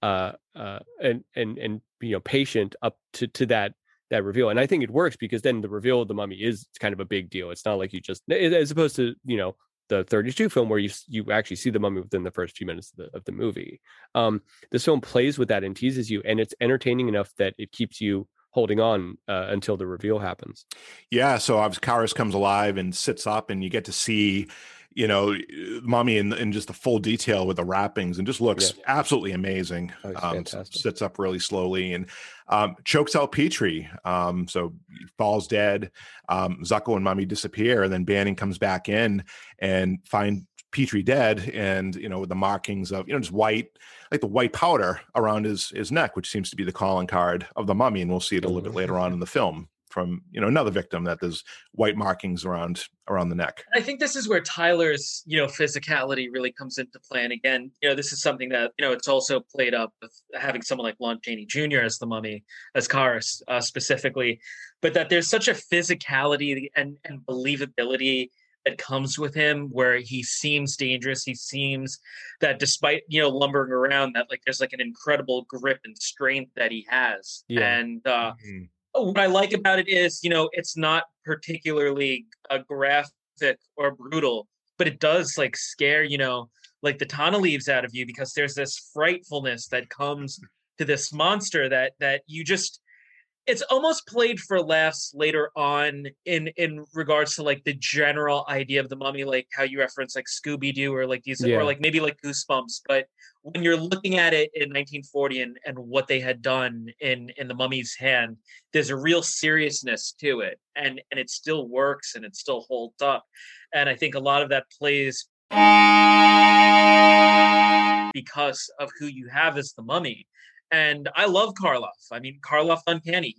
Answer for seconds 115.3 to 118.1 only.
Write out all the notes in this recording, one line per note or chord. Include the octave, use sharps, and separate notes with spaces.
G#3 D#4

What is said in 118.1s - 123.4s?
because of who you have as the mummy and i love karloff i mean karloff uncanny